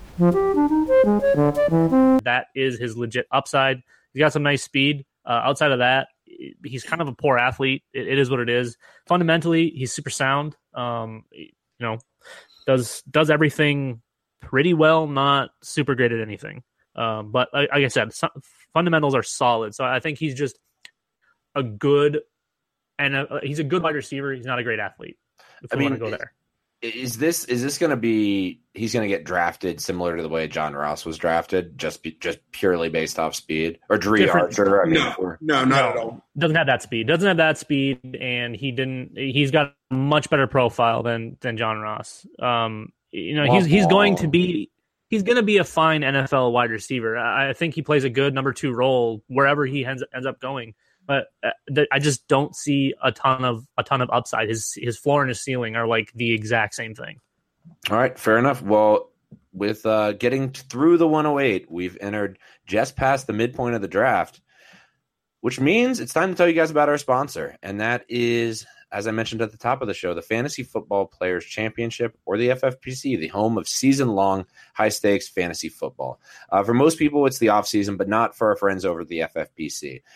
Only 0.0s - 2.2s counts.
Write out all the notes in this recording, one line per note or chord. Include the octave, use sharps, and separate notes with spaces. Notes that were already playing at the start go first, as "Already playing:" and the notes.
F3
G4
D4
D#4
C5
G#3
C#5
D3
D5
E3
C4